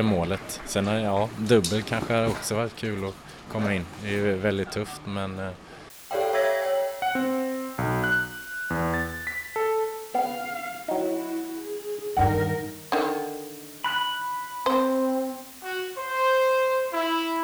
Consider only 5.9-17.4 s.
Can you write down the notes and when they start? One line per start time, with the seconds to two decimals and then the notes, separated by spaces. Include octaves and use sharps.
6.11 G4 A4 C#5 D5 F5 G5
6.33 C#5 E5 E6 G#6 A#6 B6
6.62 C#5 G5
7.02 F#5
7.15 C4
7.78 B1
8.04 F#6
8.70 E2
8.94 A6
9.27 B6
9.56 A4
10.15 B3 F5
10.88 F#3 D#4 E4 F#4
11.57 G#4
12.17 G2 D3 D#3 D#4 A#4 F#5
12.92 D3 D#3
13.84 B5 F#6
14.66 C4 C5
15.62 F#4
15.97 C5
16.93 E4